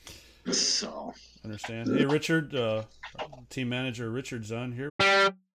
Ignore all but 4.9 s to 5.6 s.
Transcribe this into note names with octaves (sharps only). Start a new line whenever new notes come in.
G3